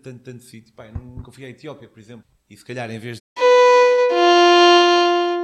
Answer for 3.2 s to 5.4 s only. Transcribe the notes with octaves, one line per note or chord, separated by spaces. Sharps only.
B4
F4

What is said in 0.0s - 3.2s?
tanto, tanto sítio eu nunca fui à Etiópia por exemplo e se calhar em vez